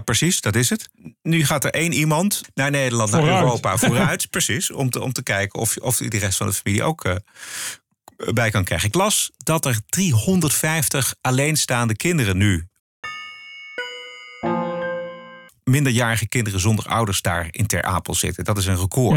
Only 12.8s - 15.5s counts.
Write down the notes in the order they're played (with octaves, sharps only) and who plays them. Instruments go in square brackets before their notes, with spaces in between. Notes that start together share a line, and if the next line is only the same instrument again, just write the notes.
[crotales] D#6 C#7 F7 [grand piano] A6
[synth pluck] B4 [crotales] C7 F#7
[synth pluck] A#2 [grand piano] E3 F3 [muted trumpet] C5
[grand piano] G6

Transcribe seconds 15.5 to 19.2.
minderjarige kinderen zonder ouders daar in Ter Apel zitten. Dat is een record.